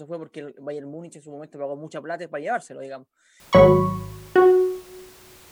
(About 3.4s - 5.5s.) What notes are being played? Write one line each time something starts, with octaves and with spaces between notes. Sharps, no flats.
G#1 F#3 B5 C#6
F#4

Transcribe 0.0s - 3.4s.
se fue porque el Bayern Múnich en su momento pagó mucha plata para llevárselo, digamos.